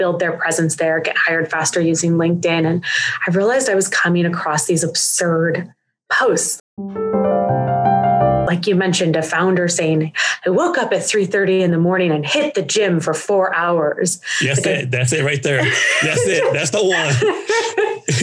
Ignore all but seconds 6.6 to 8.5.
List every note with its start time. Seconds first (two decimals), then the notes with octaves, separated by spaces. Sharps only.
6.78 G3
6.95 A4
7.13 G3 C5
7.24 D5
7.31 F5
7.49 C3 G5
7.68 F5
7.85 G3 G5
8.03 F5
8.20 C2 D5